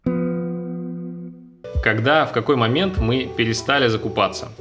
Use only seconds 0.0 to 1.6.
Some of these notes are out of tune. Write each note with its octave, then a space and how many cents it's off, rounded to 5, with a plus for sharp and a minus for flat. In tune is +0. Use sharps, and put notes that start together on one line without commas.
F3 +0 B3 +15